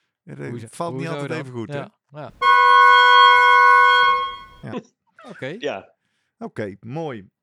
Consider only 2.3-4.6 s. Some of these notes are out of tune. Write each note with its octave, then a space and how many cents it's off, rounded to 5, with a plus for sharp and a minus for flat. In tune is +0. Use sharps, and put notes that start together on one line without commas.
B4 +0 C#6 -40